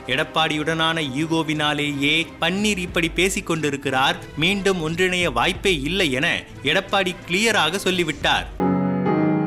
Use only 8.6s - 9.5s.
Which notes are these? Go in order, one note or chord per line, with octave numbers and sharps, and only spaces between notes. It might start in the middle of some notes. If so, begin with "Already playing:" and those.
Already playing: F#2 C#3 F#3 B3 G#4
G#2 D#3 F#3 G#4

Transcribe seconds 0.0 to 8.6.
எடப்பாடியுடனான ஈகோவினாலேயே பன்னீர் இப்படி பேசிக் கொண்டிருக்கிறார் மீண்டும் ஒன்றிணைய வாய்ப்பே இல்லை என எடப்பாடி கிளியராக சொல்லிவிட்டார்.